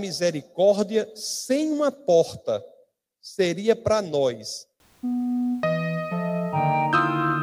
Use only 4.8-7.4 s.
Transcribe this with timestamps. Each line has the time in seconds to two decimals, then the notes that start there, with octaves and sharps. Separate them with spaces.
5.03 B3
5.63 E3 D#5
6.11 F3 A4 E5
6.53 D3 D#3 A#3 G5 A#5
6.93 E4 F4 D#6 E6 G6